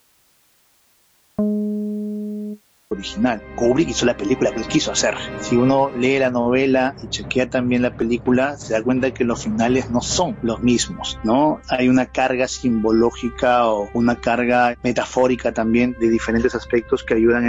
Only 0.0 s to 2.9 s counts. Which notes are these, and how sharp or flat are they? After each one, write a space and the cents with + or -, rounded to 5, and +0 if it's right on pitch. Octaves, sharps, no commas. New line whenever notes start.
G#3 +15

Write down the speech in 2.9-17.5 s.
original. Kubrick hizo la película que él quiso hacer Si uno lee la novela y chequea también la película, se da cuenta que los finales no son los mismos, ¿no? Hay una carga simbológica o una carga metafórica también de diferentes aspectos que ayudan a